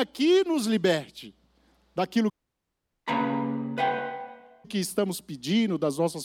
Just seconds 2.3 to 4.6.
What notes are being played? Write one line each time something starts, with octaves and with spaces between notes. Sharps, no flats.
C#3 A#3 B4 A#5 B5
B4 E5 F#5 G5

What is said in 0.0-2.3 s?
aqui e nos liberte daquilo